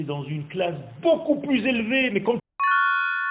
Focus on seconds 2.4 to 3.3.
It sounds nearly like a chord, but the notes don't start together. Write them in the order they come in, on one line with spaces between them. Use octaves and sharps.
C#6 A6 F#6 F6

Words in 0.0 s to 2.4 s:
es dans une classe beaucoup plus élevée, mais comme